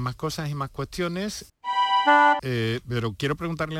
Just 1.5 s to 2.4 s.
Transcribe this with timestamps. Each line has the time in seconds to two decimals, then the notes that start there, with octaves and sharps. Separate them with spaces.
1.66 G5 B5
2.07 D4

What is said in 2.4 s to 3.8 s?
eh, pero quiero preguntarle